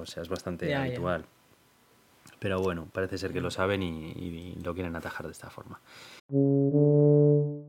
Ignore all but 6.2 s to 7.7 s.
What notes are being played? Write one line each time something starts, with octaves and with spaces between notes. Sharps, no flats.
C#3
D3